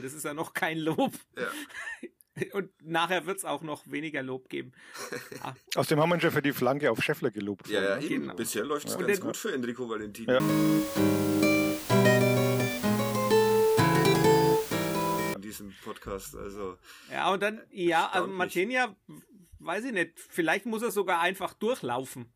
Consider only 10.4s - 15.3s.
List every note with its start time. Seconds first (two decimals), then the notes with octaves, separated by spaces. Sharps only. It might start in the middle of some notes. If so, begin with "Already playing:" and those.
Already playing: D#2 D#3 G#3
10.49 C#5
10.96 G#2 D#3 G3
11.43 D5
11.90 B2 G3 E5
12.05 D#5
12.21 D5
12.37 C#5
12.60 D5
12.83 A#2 F3 G#3 D#5
12.99 C#5
13.15 C5
13.30 A4
13.77 D2 C#3 E3
13.95 F#4
14.05 G4
14.15 G#4
14.24 A4
14.71 G#2 E3 G3 A#4
14.95 B4
15.18 A#4